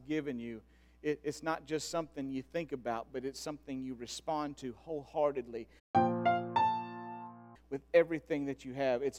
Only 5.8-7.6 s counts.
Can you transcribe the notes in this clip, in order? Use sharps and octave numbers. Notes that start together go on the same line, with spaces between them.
A#2 F3 G5
F5
A5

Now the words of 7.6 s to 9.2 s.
with everything that you have. It's